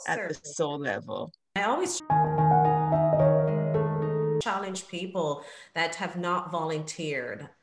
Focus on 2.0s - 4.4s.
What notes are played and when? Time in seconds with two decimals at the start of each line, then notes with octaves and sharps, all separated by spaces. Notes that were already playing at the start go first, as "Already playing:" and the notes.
Already playing: D#4
2.10 D#3 G#5
2.24 G#5
2.38 D#3 G#5
2.51 F#5
2.64 D#4 G#5
2.92 D#4 E5
3.13 D#5
3.19 D#3 C#5
3.47 G#3
3.74 A3 A4
4.02 D#4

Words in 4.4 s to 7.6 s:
challenge people that have not volunteered.